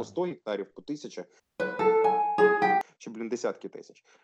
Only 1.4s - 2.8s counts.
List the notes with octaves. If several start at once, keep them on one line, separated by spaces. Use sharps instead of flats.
B4
A4
G#5
G#4
G4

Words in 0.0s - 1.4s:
по 100 гектарів, по тисяча